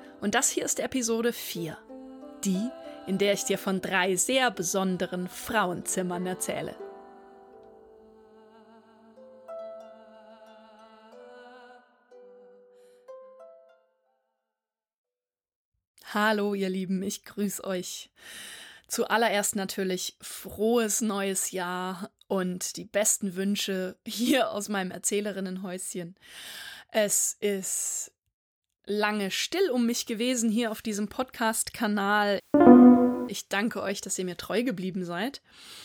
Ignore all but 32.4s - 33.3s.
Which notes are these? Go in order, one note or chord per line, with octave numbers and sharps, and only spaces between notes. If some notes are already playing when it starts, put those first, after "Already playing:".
D4
F4
B3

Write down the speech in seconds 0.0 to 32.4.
und das hier ist Episode 4. Die, in der ich dir von drei sehr besonderen Frauenzimmern erzähle. Hallo, ihr Lieben, ich grüße euch. Zuallererst natürlich frohes neues Jahr und die besten Wünsche hier aus meinem Erzählerinnenhäuschen. Es ist lange still um mich gewesen hier auf diesem Podcast-Kanal.